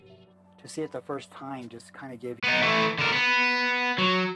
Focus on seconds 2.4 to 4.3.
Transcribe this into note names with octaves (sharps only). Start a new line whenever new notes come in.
B3 D#4
E3 A3
D3 A#4
B3
F#3